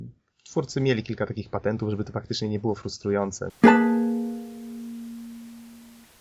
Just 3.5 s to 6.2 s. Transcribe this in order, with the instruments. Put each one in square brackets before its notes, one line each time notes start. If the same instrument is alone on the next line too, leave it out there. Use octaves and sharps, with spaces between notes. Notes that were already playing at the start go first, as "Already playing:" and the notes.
[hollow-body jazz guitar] A#3 G#4 B4 A5